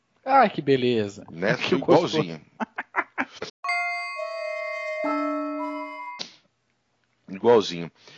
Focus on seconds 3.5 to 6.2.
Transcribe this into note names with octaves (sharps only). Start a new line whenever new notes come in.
F5 C#6 C7
D#5 E5
D4 A5 E6
B5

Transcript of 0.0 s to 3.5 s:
Ah, que beleza. Né? Que igualzinho.